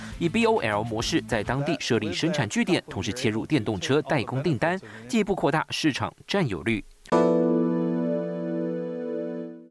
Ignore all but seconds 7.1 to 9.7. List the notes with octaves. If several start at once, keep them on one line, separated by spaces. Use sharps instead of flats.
F3 B3 E4 A4 B4 D5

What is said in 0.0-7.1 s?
以 BOL 模式在当地设立生产据点，同时切入电动车代工订单，进一步扩大市场占有率。